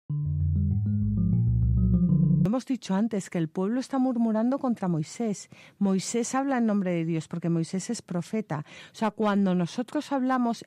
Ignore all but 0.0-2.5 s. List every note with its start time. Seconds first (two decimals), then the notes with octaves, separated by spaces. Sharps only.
0.10 D3
0.26 F2
0.40 F2
0.56 G3
0.71 G#2
0.86 G#3
1.02 A1
1.17 F3
1.33 A#2
1.47 C2
1.63 C2
1.77 F#3
1.93 F3
2.09 D3
2.24 D3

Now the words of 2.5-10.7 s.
hemos dicho antes, que el pueblo está murmurando contra Moisés. Moisés habla en nombre de Dios porque Moisés es profeta. O sea, cuando nosotros hablamos